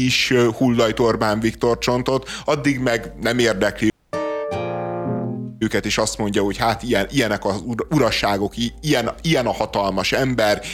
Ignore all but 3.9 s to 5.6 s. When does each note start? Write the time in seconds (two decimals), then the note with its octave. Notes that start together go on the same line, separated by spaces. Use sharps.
4.13 D#4 A4 D5
4.51 A#2 F3 G#4 G5
5.05 B2 G#3